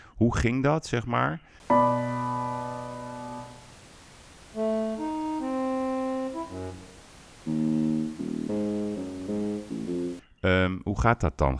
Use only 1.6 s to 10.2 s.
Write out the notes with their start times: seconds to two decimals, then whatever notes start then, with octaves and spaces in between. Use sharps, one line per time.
1.70 B2 D5 B5
4.55 A3
4.98 D#4
5.40 C4
6.34 E4
6.46 F#2
7.47 D#2
8.18 D#1
8.49 G#2
8.96 F#2
9.28 G#2
9.70 A1
9.87 F2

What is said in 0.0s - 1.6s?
Hoe ging dat, zeg maar?